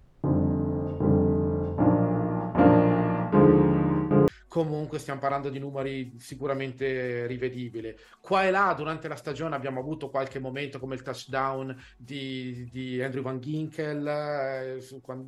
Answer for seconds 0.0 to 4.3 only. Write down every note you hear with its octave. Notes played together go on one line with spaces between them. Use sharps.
F1 F2 D3 G3
F1 F2 D3 G3
B1 A#2 F3 A#3 D4
B1 A#2 F3 A#3 D4
D#2 D3 F3 G#3
D3 F3 G#3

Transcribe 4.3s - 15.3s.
comunque stiamo parlando di numeri sicuramente rivedibili. Qua e là durante la stagione abbiamo avuto qualche momento come il touchdown di, di Andrew Van Ginkel eh, su,